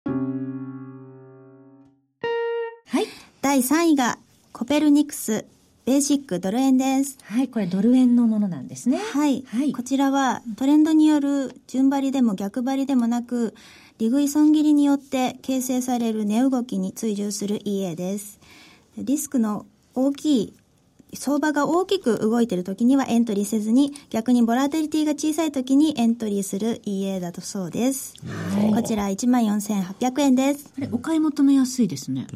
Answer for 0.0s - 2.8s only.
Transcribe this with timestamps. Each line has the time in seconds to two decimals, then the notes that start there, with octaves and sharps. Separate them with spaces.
0.06 C3 C#4
2.24 A#4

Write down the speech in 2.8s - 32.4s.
はい。第3位が、コペルニクス、ベーシックドル円です。はい、これドル円のものなんですね。はい。はい、こちらはトレンドによる順張りでも逆張りでもなく、利食い損切りによって形成される値動きに追従する EA です。リスクの大きい 相場が大きく動いている時にはエントリーせずに、逆にボラテリティが小さい時にエントリーする EA だとそうです。こちら14,800円です。お買い求めやすいですね。